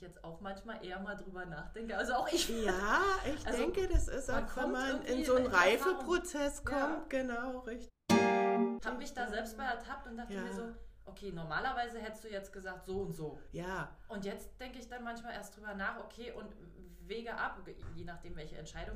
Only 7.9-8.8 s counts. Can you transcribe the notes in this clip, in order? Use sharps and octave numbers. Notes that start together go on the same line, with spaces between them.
G3 A#3 G4 F5 G#5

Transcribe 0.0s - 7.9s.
jetzt auch manchmal eher mal drüber nachdenke? Also auch ich. Ja, ich also, denke, das ist auch, wenn man in so einen Reifeprozess kommt, ja. genau, richtig.